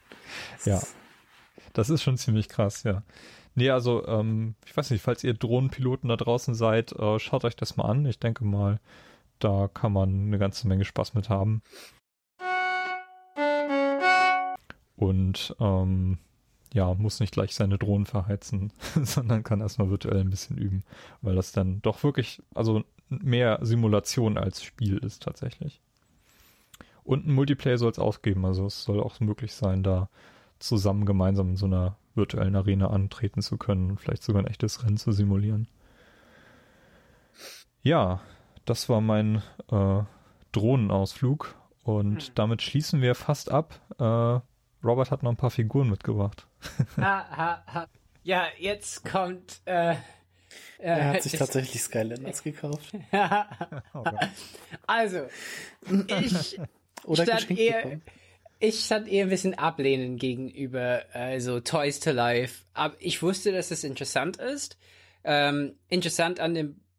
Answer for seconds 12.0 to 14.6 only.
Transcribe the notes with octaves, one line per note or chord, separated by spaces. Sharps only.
F#4
D4
C#4
F#4